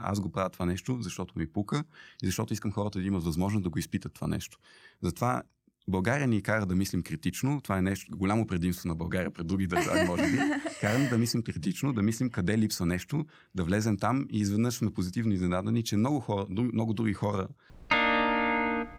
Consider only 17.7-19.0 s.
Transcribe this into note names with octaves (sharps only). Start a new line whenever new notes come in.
A#3 D4 D#4